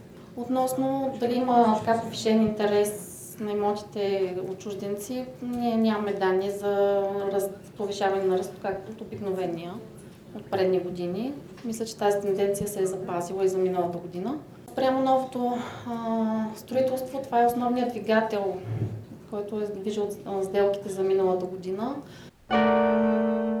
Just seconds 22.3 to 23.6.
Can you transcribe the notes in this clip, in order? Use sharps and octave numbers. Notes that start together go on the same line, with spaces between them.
A3 A#4 D5 F#5